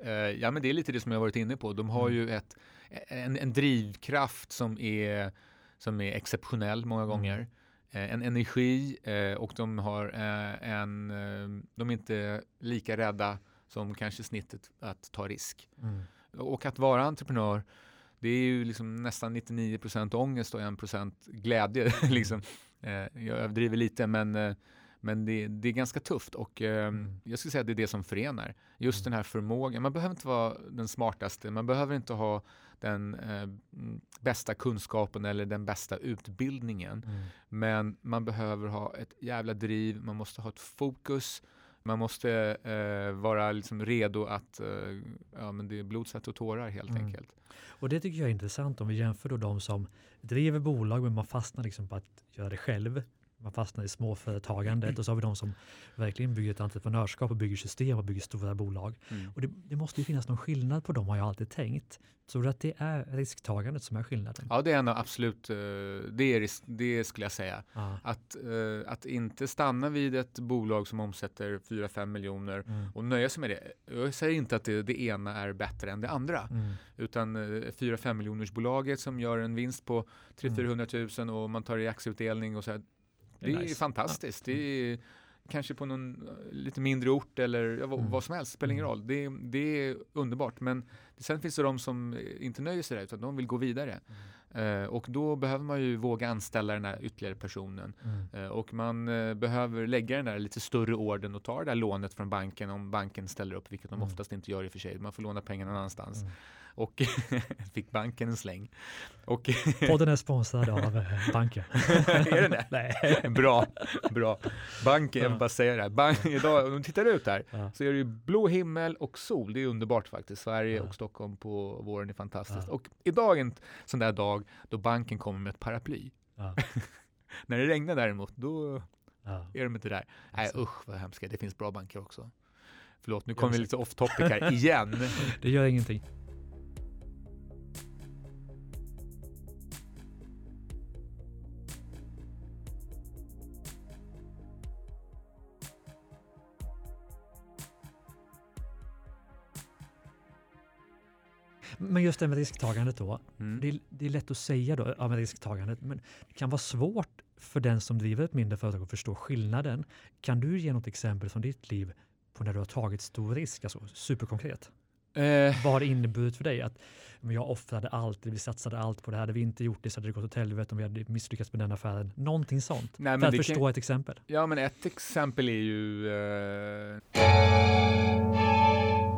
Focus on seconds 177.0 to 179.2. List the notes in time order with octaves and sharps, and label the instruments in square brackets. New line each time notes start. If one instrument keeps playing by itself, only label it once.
[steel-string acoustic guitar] F#2 A2 G3 [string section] F#5 G#5 D6
[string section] A4 D5 G#5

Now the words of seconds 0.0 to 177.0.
eh, ja men det är lite det som jag varit inne på. De har mm. ju ett, en, en drivkraft som är, som är exceptionell många mm. gånger. Eh, en energi eh, och de har eh, en, de är inte lika rädda som kanske snittet att ta risk. Mm. Och att vara entreprenör, det är ju liksom nästan 99% ångest och 1% glädje. liksom. Jag överdriver lite men men det, det, är ganska tufft och eh, mm. jag skulle säga att det är det som förenar. Just mm. den här förmågan. Man behöver inte vara den smartaste, man behöver inte ha den eh, bästa kunskapen eller den bästa utbildningen. Mm. Men man behöver ha ett jävla driv, man måste ha ett fokus, man måste eh, vara liksom redo att, eh, ja men det är blod, svett och tårar helt mm. enkelt. Och det tycker jag är intressant om vi jämför då de som driver bolag men man fastnar liksom på att göra det själv man fastnar i småföretagandet och så har vi de som verkligen bygger ett entreprenörskap och bygger system och bygger stora bolag. Mm. Och det, det, måste ju finnas någon skillnad på dem har jag alltid tänkt. Tror du att det är risktagandet som är skillnaden? Ja, det är en absolut, eh, det, är, det skulle jag säga. Att, eh, att inte stanna vid ett bolag som omsätter 4-5 miljoner mm. och nöja sig med det. Jag säger inte att det, det ena är bättre än det andra, mm. utan 4-5 eh, miljoners bolaget som gör en vinst på 300-400 000 och man tar i aktieutdelning och så här, det är, nice. fantastiskt. Det är, kanske på någon eh, lite mindre ort eller ja, vad, Mm. vad som helst, spelar ingen Mm. roll. Det, det är underbart. Men sen finns det de som inte nöjer sig där utan de vill gå vidare. Eh, och då behöver man ju våga anställa den här ytterligare personen. Mm. Eh, och man eh, behöver lägga den där lite större orden och ta det där lånet från banken om banken ställer upp, vilket de Mm. oftast inte gör i och för sig. Man får låna pengar någon annanstans. Mm. Och fick banken en släng. Och Podden är sponsrad av eh, banken. är den det? Nej. Bra, bra. Banken, jag vill Ja. bara säga det här. Bank, idag, om du tittar ut här Ja. så är det ju blå himmel och sol. Det är underbart faktiskt. Sverige Ja. och Stockholm på våren är fantastiskt. Ja. Och idag är en sån där dag då banken kommer med ett paraply. Ja. När det regnar däremot, då Ja. är de inte där. Nej Alltså. usch vad hemskt. Det finns bra banker också. Förlåt, nu kommer vi lite off topic här igen. Det gör ingenting. Men just det med risktagandet då. Mm. Det är, det är lätt att säga då, ja, med risktagandet, men det kan vara svårt för den som driver ett mindre företag att förstå skillnaden. Kan du ge något exempel från ditt liv på när du har tagit stor risk, alltså superkonkret? Eh, Vad har det inneburit för dig? Att jag offrade allt, vi satsade allt på det här. Hade vi inte gjort det så hade det gått åt helvete om vi hade misslyckats med den affären. Någonting sånt. nej, för att förstå kan, ett exempel. Ja, men ett exempel är ju eh,